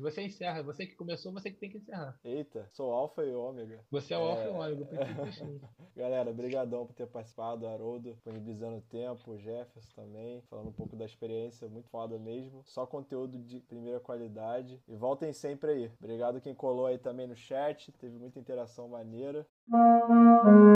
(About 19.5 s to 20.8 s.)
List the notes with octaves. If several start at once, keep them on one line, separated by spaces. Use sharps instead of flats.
A#3
A#3
G#3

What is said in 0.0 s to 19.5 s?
Você encerra. Você que começou, você que tem que encerrar. Eita, sou alfa e ômega. Você é o alfa e o ômega. Galera, brigadão por ter participado, Haroldo, disponibilizando o tempo, o Jefferson também, falando um pouco da experiência, muito foda mesmo. Só conteúdo de primeira qualidade. E voltem sempre aí. Obrigado quem colou aí também no chat, teve muita interação maneira.